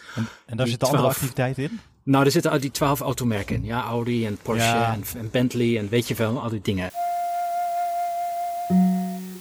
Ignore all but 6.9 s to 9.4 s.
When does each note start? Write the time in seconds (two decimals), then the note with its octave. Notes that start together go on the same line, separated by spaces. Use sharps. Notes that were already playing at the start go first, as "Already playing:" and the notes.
6.95 F5
8.70 F#3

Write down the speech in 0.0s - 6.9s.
en, en daar zitten andere activiteiten in? Nou, er zitten al die twaalf automerken in. Ja, Audi en Porsche ja. en, en, Bentley en weet je wel, al die dingen.